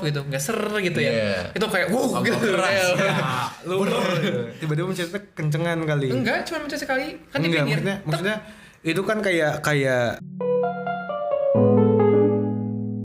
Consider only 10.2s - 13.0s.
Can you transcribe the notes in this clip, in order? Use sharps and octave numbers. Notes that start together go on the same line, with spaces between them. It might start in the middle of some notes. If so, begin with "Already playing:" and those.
Already playing: D3 F#3
B4
F5
F5
D5
C#5
A2 G#3 B3 B4
A4
G#4
D4